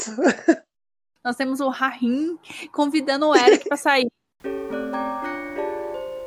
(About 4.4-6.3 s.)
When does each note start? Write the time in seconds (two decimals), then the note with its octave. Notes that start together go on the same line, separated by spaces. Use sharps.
4.44 C#4 G4 A4 C#5
4.70 A3 C4 D5 F#6
4.93 C#5 G5 A#5 D6 G#6
5.22 D4 F4 C#5 F#6 A#6 C#7
5.55 F4 G4 G#4 D5 A5
5.94 C5